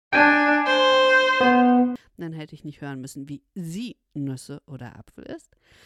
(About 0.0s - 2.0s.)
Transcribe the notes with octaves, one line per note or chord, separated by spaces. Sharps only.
D4 G5 G#5
C5
B3